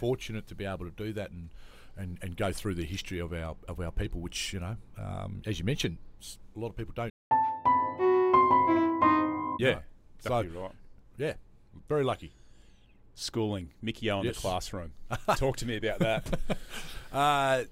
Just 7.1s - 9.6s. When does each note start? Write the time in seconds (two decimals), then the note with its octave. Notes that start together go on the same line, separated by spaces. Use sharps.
7.31 A5
7.65 B5
7.99 F#4
8.34 C6
8.51 B5
8.68 E4
9.02 D#4 C6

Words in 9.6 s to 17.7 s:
Yeah, know. exactly so right. yeah, very lucky. Schooling, Mickey O in Yes. the classroom. Talk to me about that. Uh,